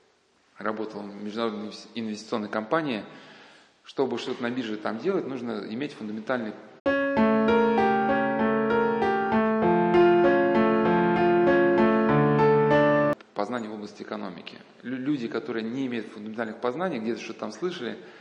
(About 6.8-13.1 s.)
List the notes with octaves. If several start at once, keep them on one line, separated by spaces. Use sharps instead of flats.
C#4
A3
A#4
G4
C#4
A3
A#4
G4
A3
F3
F4
C#4
A3
F3
F4
C#4
A3
D3
A4
D4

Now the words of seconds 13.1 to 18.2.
познания в области экономики. Люди, которые не имеют фундаментальных познаний, где-то что-то там слышали,